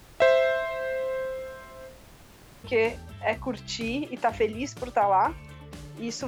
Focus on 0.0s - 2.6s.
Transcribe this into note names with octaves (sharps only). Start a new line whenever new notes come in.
C5 E5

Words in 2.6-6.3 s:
que é, curtir e estar tá feliz por estar tá lá. E isso